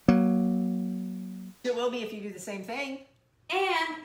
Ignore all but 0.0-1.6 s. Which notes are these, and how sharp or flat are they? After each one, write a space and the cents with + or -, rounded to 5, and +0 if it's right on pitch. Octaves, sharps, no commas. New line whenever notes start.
F#3 +15 A#3 +30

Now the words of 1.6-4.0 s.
it will be if you do the same thing. and